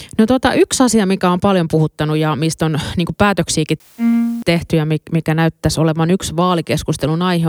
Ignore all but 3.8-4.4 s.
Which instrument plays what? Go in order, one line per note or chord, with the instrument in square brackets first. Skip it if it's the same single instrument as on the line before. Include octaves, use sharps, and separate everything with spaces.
[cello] A#3